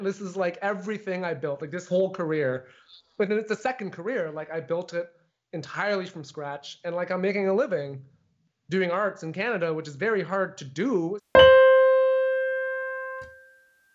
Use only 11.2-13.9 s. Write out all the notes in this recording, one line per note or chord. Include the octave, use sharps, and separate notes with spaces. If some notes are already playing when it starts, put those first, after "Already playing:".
C5 F#7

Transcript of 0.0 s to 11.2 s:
This is like everything I built, like this whole career. But then it's a second career. Like I built it entirely from scratch, and like I'm making a living doing arts in Canada, which is very hard to do.